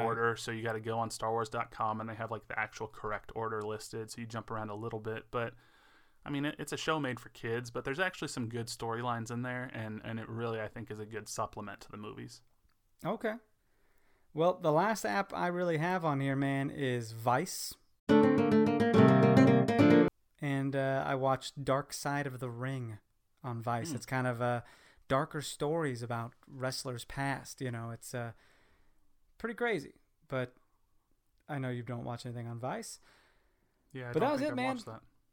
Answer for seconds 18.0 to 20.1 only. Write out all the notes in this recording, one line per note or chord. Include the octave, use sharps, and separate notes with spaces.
D3 A3 D4
C4
A#3
A3
A#3
A#3
C3 D#3 G3 A3
A#3
A#3
C4
A#3
A#3
D3 F3 A3 D4
A#3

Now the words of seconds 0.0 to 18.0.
order, so you got to go on StarWars.com, and they have like the actual correct order listed, so you jump around a little bit, but. I mean, it, it's a show made for kids, but there's actually some good storylines in there, and, and it really, I think, is a good supplement to the movies. Okay. Well, the last app I really have on here, man, is Vice,